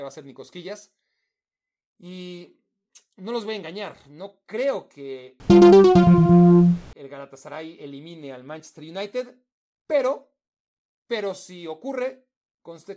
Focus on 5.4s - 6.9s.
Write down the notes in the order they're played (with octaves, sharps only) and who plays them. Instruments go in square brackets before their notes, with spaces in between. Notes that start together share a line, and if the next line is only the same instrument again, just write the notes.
[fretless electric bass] G3 [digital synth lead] F4
[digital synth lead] F4
G4
F#4
[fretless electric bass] F#3 [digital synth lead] F4
[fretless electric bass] F3
E3
F3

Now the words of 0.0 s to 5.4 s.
va a hacer ni cosquillas. Y no los voy a engañar, no creo que